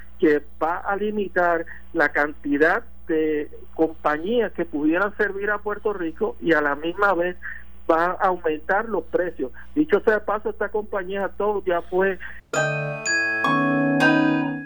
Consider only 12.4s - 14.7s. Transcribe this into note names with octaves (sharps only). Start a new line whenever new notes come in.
D3 A3 D#5 G5 F6 D#7
A2 G#6 D#7
D#3 B3 C#4 C#6
D#4 B4 G5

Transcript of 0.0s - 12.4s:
que va a limitar la cantidad de compañías que pudieran servir a Puerto Rico y a la misma vez va a aumentar los precios. Dicho sea de paso, esta compañía todo ya fue